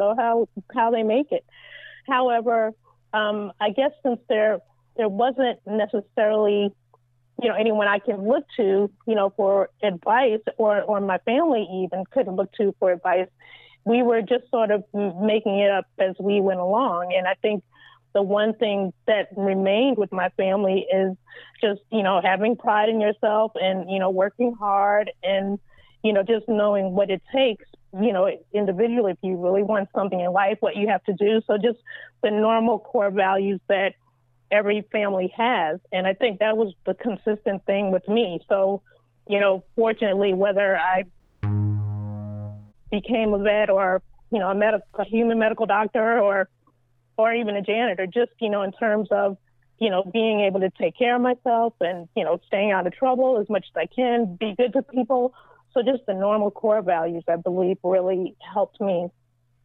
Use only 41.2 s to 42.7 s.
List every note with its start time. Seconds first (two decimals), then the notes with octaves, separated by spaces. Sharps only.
41.43 G#2